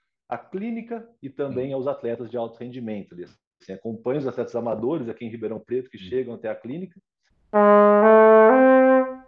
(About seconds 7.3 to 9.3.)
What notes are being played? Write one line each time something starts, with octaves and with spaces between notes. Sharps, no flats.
G#3
A3
C4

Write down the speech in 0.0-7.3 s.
à clínica e também aos atletas de alto rendimento. Assim, acompanho os atletas amadores aqui em Ribeirão Preto que chegam até a clínica,